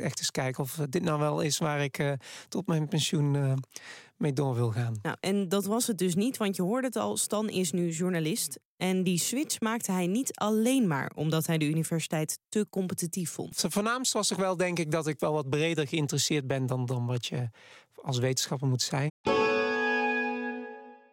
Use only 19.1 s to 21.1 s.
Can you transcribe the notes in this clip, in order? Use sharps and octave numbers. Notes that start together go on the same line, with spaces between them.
B3 A4 C#5 G#5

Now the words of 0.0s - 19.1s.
echt eens kijken of dit nou wel is waar ik tot mijn pensioen mee door wil gaan. Nou, en dat was het dus niet, want je hoorde het al, Stan is nu journalist. En die switch maakte hij niet alleen maar omdat hij de universiteit te competitief vond. Voornaamste was toch wel, denk ik, dat ik wel wat breder geïnteresseerd ben dan, dan wat je als wetenschapper moet zijn.